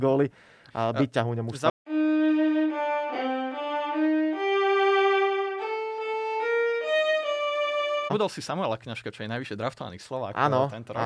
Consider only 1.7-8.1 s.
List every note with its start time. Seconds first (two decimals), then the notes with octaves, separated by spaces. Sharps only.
1.88 D#4
2.71 D4
3.12 C4
3.54 D4
3.95 D#4
4.35 G4
5.60 A4
6.00 A4
6.42 A#4
6.83 D#5
7.25 D5